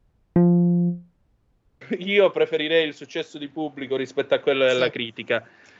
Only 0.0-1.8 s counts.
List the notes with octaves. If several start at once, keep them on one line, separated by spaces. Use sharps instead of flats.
F3